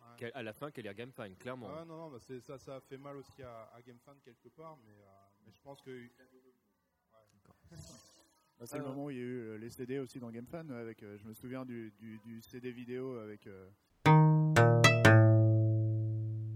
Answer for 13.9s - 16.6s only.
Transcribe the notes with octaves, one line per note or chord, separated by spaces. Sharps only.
D#3
A#2
E5
A2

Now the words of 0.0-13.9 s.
qu'à à la fin qu'à lire Game Fan, clairement. Ah ouais, non, non, bah, c'est- ça, ça a fait mal aussi à, à GameFan quelque part, mais, euh, mais je pense que Bah, c'est le moment où il y a eu euh, les CD aussi dans GameFan. Avec, euh, je me souviens du, du, du CD vidéo avec, euh,